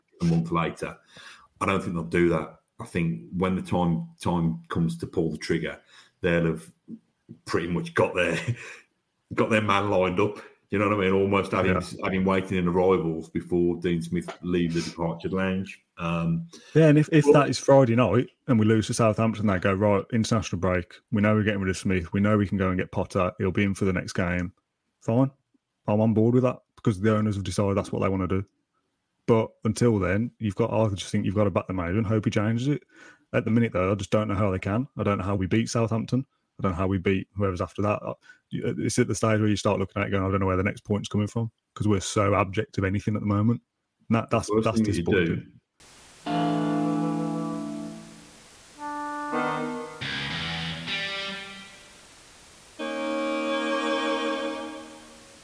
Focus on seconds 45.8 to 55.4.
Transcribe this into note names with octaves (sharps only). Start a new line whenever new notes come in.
E3 A3 D4 F5
D4
D#3 B3
C#2
E2
G3
A#3 C#4 D#4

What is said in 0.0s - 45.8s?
a month later. I don't think they'll do that. I think when the time time comes to pull the trigger, they'll have pretty much got their got their man lined up. You know what I mean? Almost having yeah. having waiting in arrivals before Dean Smith leaves the departure lounge. Um, yeah, and if, if that is Friday night and we lose to Southampton, they go right international break. We know we're getting rid of Smith. We know we can go and get Potter. He'll be in for the next game. Fine, I'm on board with that because the owners have decided that's what they want to do. But until then, you've got. I just think you've got to back the manager and hope he changes it. At the minute, though, I just don't know how they can. I don't know how we beat Southampton. I don't know how we beat whoever's after that. Uh, it's at the stage where you start looking at it going, I don't know where the next point's coming from because we're so abject of anything at the moment. And that, that's First that's disappointing.